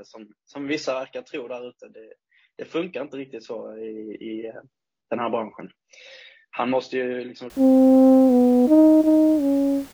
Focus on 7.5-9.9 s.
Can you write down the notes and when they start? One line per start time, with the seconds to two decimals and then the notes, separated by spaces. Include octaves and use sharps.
7.58 C4
8.31 B3
8.68 D#4
9.03 D#4
9.40 C#4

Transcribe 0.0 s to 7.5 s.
som, som vissa verkar tro där ute. Det, det funkar inte riktigt så i, i den här branschen. Han måste ju liksom